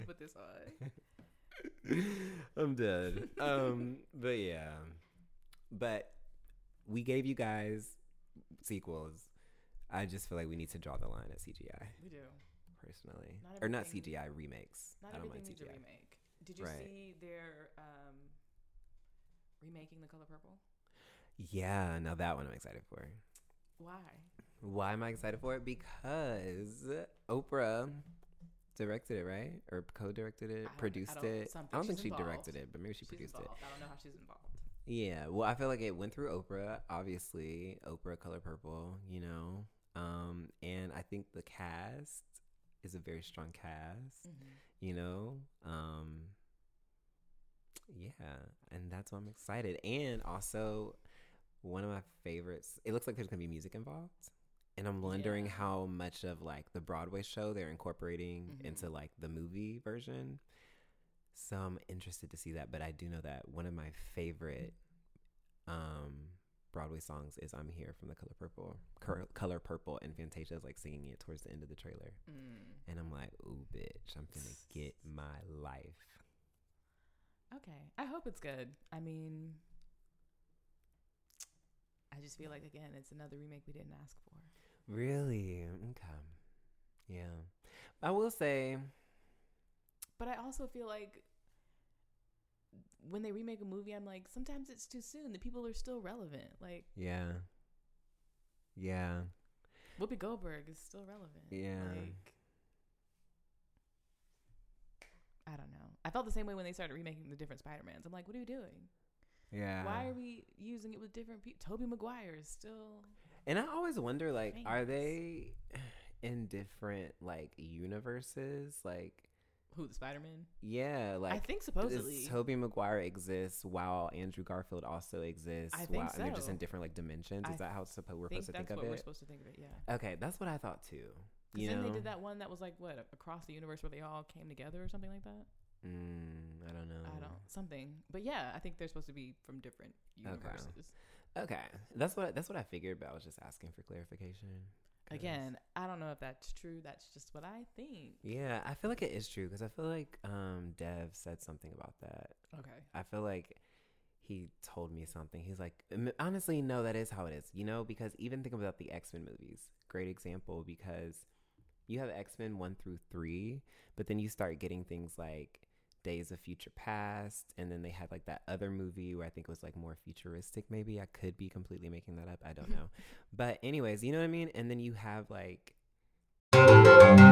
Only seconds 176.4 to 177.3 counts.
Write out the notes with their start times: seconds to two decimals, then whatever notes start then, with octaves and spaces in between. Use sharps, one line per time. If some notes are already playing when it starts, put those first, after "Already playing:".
176.53 C3
176.68 A2
176.85 F3
177.00 G2
177.18 C3